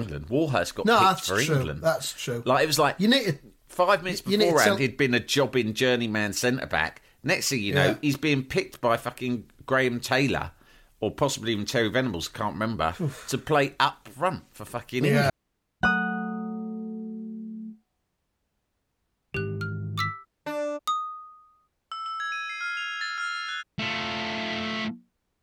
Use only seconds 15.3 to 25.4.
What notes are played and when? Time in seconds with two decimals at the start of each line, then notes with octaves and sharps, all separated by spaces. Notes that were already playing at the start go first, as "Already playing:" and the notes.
15.83 F#3 A3 F#5 D#6
19.34 G#2 D#3 E3 G4 F#6
19.61 F6
19.98 D6 E6 B6
20.46 D4
20.87 D#6
21.92 E6
22.06 E6
22.20 G#6
22.32 D#7
22.49 C7
22.61 F6
22.77 F7
23.01 A6
23.18 F6
23.49 F#6
23.79 A3 F4